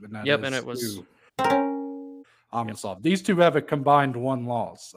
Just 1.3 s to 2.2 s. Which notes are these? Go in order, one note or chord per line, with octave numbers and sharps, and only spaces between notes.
C4
A#4
C#4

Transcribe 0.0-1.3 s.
And that Yep, and it was-